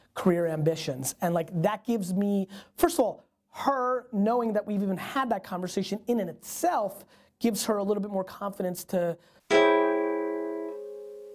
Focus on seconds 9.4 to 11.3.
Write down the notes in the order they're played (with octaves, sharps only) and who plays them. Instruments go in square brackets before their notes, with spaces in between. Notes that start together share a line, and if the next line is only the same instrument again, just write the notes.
[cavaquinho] E4 G5 [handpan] G#4 C5 C#5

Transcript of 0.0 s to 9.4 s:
career ambitions, and like that gives me, first of all, her knowing that we've even had that conversation in and itself gives her a little bit more confidence to